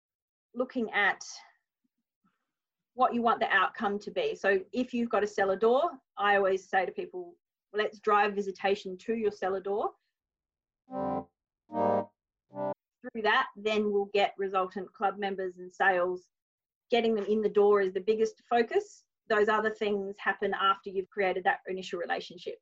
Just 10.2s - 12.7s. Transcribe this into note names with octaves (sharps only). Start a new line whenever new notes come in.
F2 D3 G3 C4
G#2 G3 A#3 D#4
C3 G3 D4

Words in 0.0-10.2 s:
looking at what you want the outcome to be. So if you've got a cellar door, I always say to people, let's drive visitation to your cellar door.